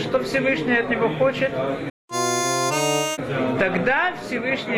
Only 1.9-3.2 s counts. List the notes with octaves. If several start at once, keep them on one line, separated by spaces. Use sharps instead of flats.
B2 F4
C3
D3 D#4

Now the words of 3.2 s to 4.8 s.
тогда Всевышний